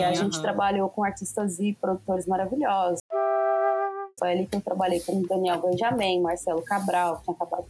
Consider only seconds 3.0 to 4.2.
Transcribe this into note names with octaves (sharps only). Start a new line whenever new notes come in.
G4 E5